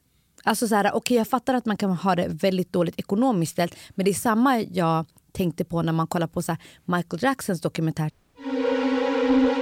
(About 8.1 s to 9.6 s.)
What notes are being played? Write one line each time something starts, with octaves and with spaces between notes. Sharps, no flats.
C4 C#4 A#4 B4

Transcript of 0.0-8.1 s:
Alltså så här, okay, jag fattar att man kan ha det väldigt dåligt ekonomiskt ställt men det är samma jag tänkte på när man kollar på så Michael Jacksons dokumentär.